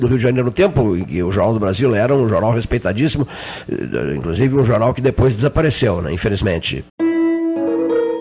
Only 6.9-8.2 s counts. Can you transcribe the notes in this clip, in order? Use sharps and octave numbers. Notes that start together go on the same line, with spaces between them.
E4
C#4
A#4
B4
A#4